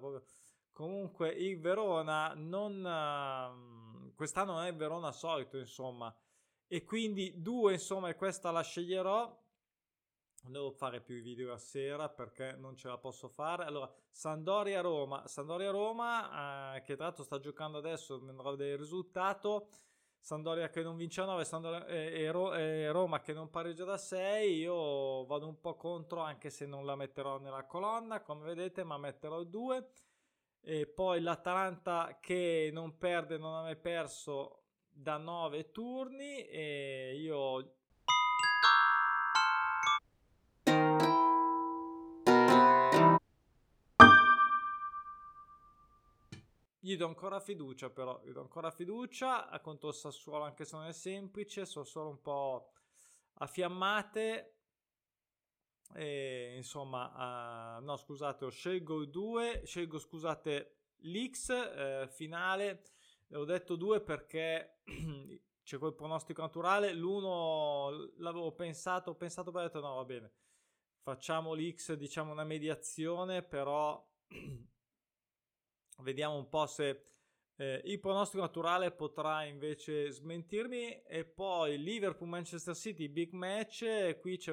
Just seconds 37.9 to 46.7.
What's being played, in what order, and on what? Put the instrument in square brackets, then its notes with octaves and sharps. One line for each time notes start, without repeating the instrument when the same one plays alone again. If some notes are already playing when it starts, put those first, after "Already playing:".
[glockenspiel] B5 D#6 C7
G#6 F7
A#5 C#6 D6 E6 F#6 G6
A5 C6 F6 C#7 E7
D6 C#7
[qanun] D#3 D#4 A#4 C5
E4 G5
B2 A#4
C3 B3 C4
E3 G3 D#4
[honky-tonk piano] D6 G6